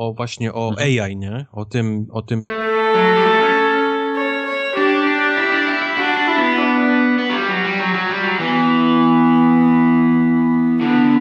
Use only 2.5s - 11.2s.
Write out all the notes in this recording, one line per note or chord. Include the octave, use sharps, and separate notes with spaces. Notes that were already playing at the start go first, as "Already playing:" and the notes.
Already playing: A3
A4
F#3
G3
A3
C#4
C#5
C#5
D4 G4
D4
E4
D4
E4
E4
D4 F#4
D4
E4
B3
D4
B3
F#3
G3
F#3
G3
F#3
F#3
G3
F#3
E3 B3
D3 B3